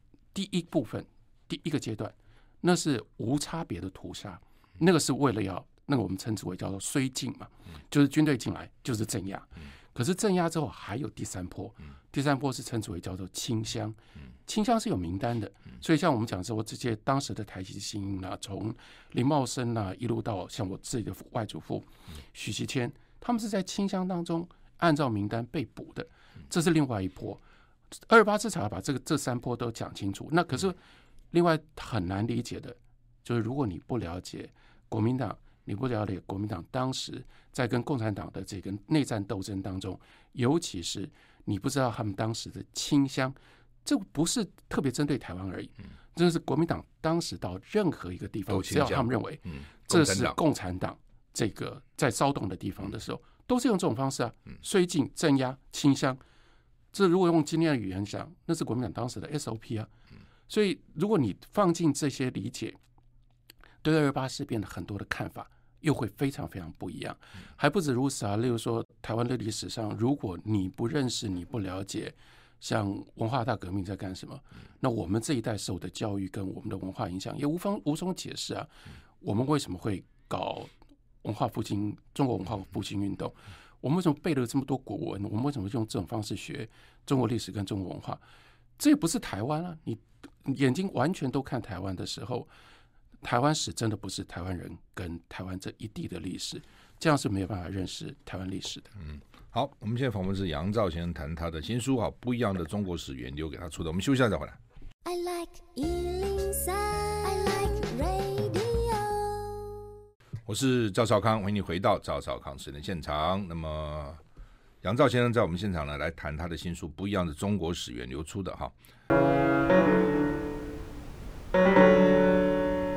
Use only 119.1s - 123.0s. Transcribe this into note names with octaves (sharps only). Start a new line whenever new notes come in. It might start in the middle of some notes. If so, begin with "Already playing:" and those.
Already playing: C#3 E3
F#3
E3
D3
F#3
G3
D3 F#3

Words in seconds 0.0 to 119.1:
第一部分第一个阶段那是无差别的屠杀，那个是为了要。那个我们称之为叫做绥靖嘛，就是军队进来就是镇压，可是镇压之后还有第三波，第三波是称之为叫做清乡，清乡是有名单的，所以像我们讲说这些当时的台籍新英啊，从林茂生啊一路到像我自己的外祖父许锡谦，他们是在清乡当中按照名单被捕的，这是另外一波。二二八至少要把这个这三波都讲清楚。那可是另外很难理解的，就是如果你不了解国民党。你不了解国民党当时在跟共产党的这个内战斗争当中，尤其是你不知道他们当时的清乡，这不是特别针对台湾而已，这是国民党当时到任何一个地方，只要他们认为这是共产党这个在骚动的地方的时候，都是用这种方式啊，绥靖镇压清乡。这如果用今天的语言讲，那是国民党当时的 SOP 啊。所以如果你放进这些理解。对二二八事变的很多的看法又会非常非常不一样，还不止如此啊。例如说，台湾的历史上，如果你不认识、你不了解，像文化大革命在干什么，那我们这一代受的教育跟我们的文化影响也无方无从解释啊。我们为什么会搞文化复兴、中国文化复兴运动？我们为什么背了这么多古文？我们为什么用这种方式学中国历史跟中国文化？这也不是台湾啊！你眼睛完全都看台湾的时候。台湾史真的不是台湾人跟台湾这一地的历史，这样是没有办法认识台湾历史的。嗯，好，我们现在访问是杨照先生谈他的新书哈，不一样的中国史源流给他出的。我们休息一下再回来。I like 103, I like radio。我是赵少康，欢迎你回到赵少康时间的现场。那么杨照先生在我们现场呢，来谈他的新书《不一样的中国史源流》出的哈，